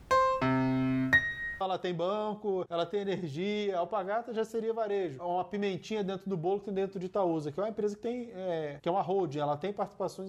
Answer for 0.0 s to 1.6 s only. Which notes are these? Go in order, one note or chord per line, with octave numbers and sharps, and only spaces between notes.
C5
C3
A#6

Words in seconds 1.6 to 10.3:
ela tem banco, ela tem energia, a Alpagata já seria varejo. É Uma pimentinha dentro do bolo que tem dentro de Itaúsa, que é uma empresa que tem, é, que é uma holding, ela tem participações